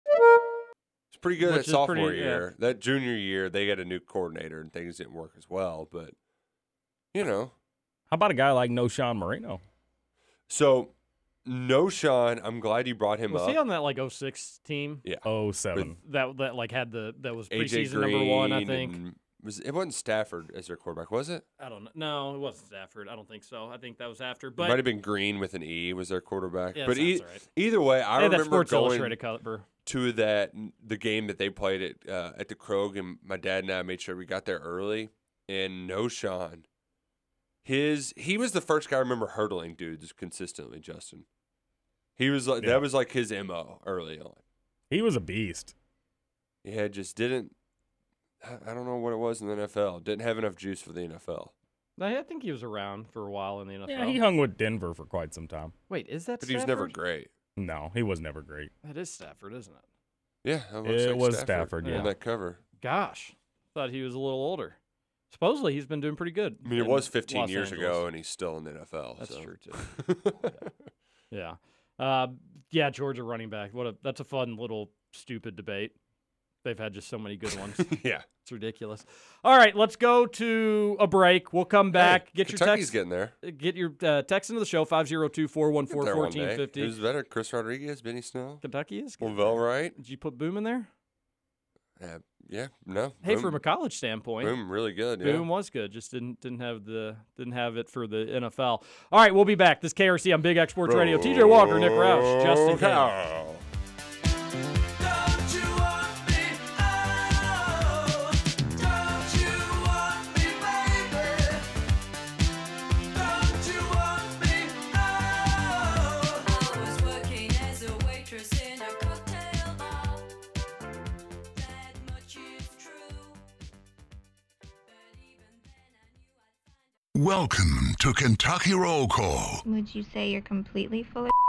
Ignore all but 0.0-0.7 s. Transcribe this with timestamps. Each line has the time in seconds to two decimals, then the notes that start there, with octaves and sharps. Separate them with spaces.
0.08 D5
0.14 E5
0.19 A#4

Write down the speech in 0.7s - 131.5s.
It's pretty good Which at sophomore pretty- yeah. year. That junior year, they got a new coordinator and things didn't work as well. But you know, How about a guy like Knowshon Moreno? so Knowshon. I'm glad you brought him Was up. he on that like 06 team? yeah, Oh seven. That that like had the that was preseason number one, I think. And- was it wasn't Stafford as their quarterback, was it? I don't know. No, it wasn't Stafford. I don't think so. I think that was after. But it might have been Green with an E was their quarterback. Yeah, but e- right. either way, I they had that remember Sports going Illustrated to that the game that they played at uh, at the Krog, and my dad and I made sure we got there early. And Knowshon, his he was the first guy I remember hurdling dudes consistently. Justin, he was like Yeah. that was like his mo early on. He was a beast. Yeah, just didn't. I I don't know what it was in the NFL. Didn't have enough juice for the NFL. I I think he was around for a while in the NFL. Yeah, he hung with Denver for quite some time. Wait, is that But he was never Stafford? great. No, he was never great. That is Stafford, isn't it? Yeah, that looks It like was Stafford, on yeah. that cover. Gosh, thought he was a little older. Supposedly, he's been doing pretty good. I mean, it in was 15 Los years Angeles. ago, and he's still in the NFL. That's so. true too. yeah, uh, yeah. Georgia running back. What a that's a fun little stupid debate. They've had just so many good ones. yeah, it's ridiculous. All right, let's go to a break. We'll come back. Hey, get your text. Kentucky's getting there. Get your uh, text into the show 502 414 There one day. 1450. Who's better, Chris Rodriguez, Benny Snell, Kentucky is good. Lavelle Wright? Did you put Boom in there? Uh, yeah, no. Hey, Boom, from a college standpoint, Boom, really good. Yeah. Boom was good. Just didn't didn't have the didn't have it for the NFL. All right, we'll be back. This KRC on Big X Sports Radio. TJ Walker, Nick Roush, Justin Kane. Welcome to Kentucky Roll Call Would you say you're completely full of